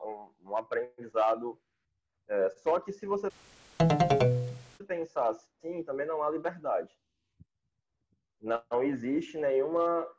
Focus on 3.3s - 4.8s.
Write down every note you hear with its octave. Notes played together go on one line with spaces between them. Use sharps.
E3
D3
F3
C#3
B2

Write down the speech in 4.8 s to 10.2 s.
pensar assim, também não há liberdade. Não existe nenhuma